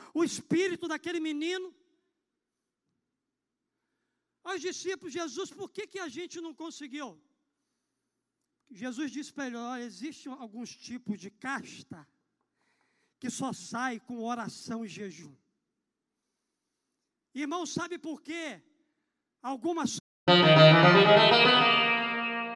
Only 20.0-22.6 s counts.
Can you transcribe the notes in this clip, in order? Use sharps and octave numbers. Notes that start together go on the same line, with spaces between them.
F3
D#3
D#3
E3
F3
G3
G#3
A3
A#3
B3
A#3